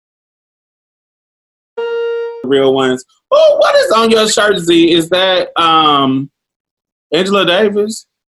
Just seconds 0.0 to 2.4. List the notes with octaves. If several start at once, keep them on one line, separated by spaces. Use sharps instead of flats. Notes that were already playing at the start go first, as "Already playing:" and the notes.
A#4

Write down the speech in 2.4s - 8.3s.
real ones. Oh, what is on your shirt, Z? Is that um Angela Davis?